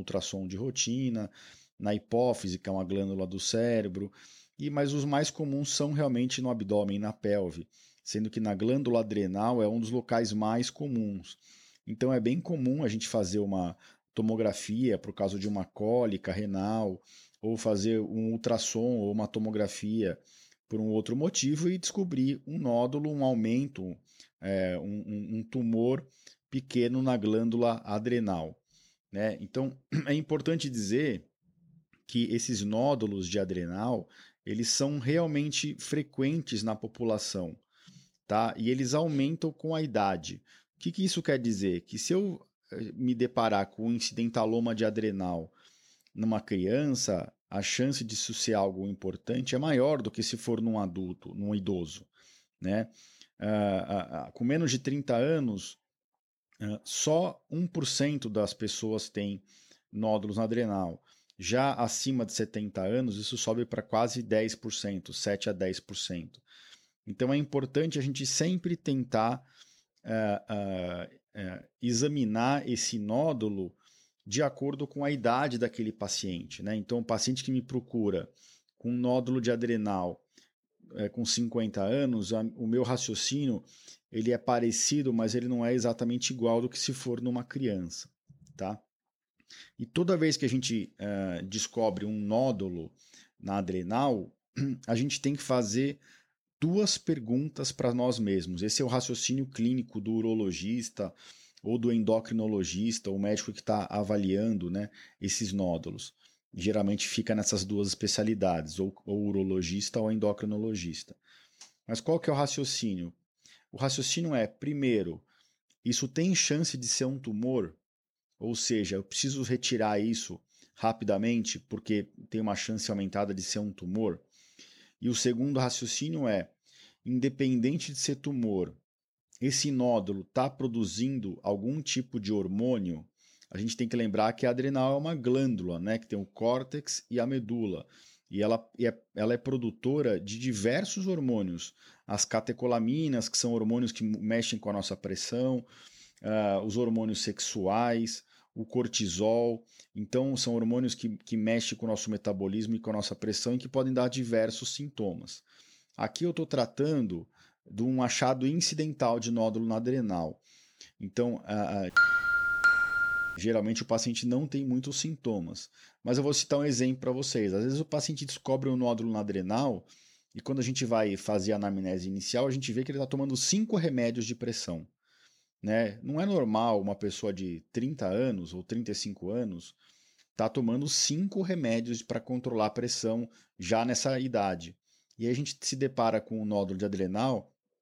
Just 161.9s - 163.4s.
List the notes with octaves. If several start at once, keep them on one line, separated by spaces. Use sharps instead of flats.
F6
F6